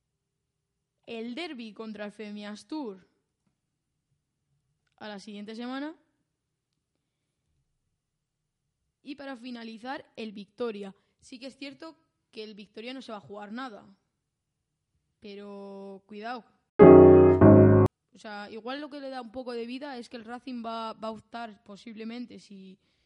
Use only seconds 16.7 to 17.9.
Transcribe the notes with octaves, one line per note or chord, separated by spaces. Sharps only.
F#2 D#3 F#3 C#4 G#4
G#1 G#2 F#3 C#4